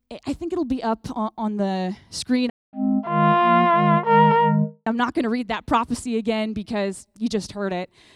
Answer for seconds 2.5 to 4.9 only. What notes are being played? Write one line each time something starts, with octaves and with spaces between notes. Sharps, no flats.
G#3 C4
D#3 G#3 F4
F3 A#3
D#3 G#3
D#3 G#3 A#4
D#3 G#3